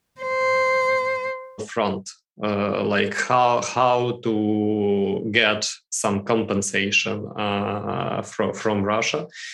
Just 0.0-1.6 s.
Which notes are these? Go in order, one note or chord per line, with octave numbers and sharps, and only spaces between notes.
C5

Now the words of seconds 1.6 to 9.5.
front uh, like how how to get some compensation uh, from from Russia,